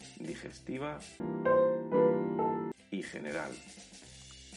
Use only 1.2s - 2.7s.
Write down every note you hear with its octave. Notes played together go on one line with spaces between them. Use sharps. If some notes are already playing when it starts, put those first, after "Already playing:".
Already playing: E3 G3 A#3 D4 F4
C5
E3 G3 A#3 D4 F4 B4
A4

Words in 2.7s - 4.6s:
y general.